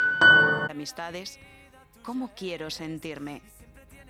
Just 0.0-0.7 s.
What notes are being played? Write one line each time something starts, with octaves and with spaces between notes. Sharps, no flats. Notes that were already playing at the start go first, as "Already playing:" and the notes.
Already playing: F#6
F#6